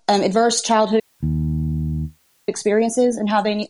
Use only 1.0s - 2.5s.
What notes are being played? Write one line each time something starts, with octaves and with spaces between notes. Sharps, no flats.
D#2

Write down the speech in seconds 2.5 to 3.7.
experiences and how they